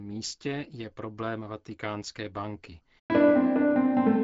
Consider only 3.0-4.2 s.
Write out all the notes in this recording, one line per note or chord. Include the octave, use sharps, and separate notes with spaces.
E4
D4
C4
D4
C4
C4
A3